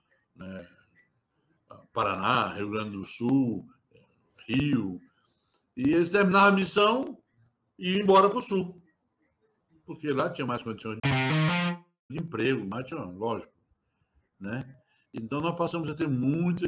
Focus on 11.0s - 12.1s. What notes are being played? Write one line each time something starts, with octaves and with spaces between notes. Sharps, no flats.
C#3
C3
D#3
F3